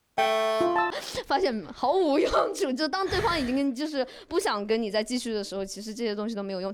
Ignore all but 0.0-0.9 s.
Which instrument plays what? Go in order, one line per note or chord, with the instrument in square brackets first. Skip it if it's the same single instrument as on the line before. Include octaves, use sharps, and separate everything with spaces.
[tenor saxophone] A3 [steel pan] G5
[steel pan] F4
A5 E6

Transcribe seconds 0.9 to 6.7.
发现毫无用处。就当对方已经跟就是不想跟你再继续的时候，其实这些东西都没有用。